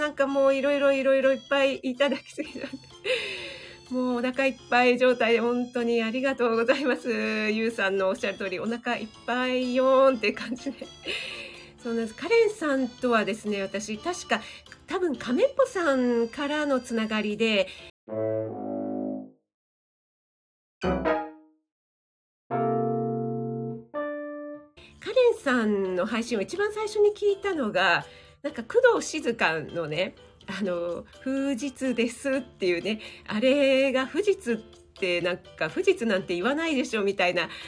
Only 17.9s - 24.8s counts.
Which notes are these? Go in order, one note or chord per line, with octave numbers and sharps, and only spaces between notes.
A2
G#1
C2 E3 F#3 D#6 F#6 D7
D#4 A#4 D#5 G#5
C3 A#3 F4 A4 A#4
D4 D5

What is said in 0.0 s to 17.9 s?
なんかもういろいろいろいろいっぱいいただきすぎちゃって。もうお腹いっぱい状態で本当にありがとうございます。ゆうさんのおっしゃる通り、お腹いっぱいよーんって感じで。そうなんです。カレンさんとはですね、私、確か、多分、亀っぽさんからのつながりで、